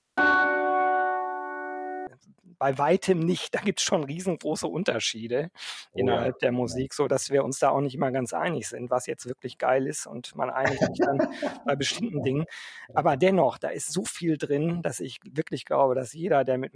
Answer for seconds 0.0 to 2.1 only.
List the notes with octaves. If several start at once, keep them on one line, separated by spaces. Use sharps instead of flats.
D4 F#4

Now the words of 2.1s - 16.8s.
bei weitem nicht. Da gibt es schon riesengroße Unterschiede oh, innerhalb ja. der Musik, so dass wir uns da auch nicht immer ganz einig sind, was jetzt wirklich geil ist und man einigt sich dann bei bestimmten Dingen. Aber dennoch, da ist so viel drin, dass ich wirklich glaube, dass jeder, der mit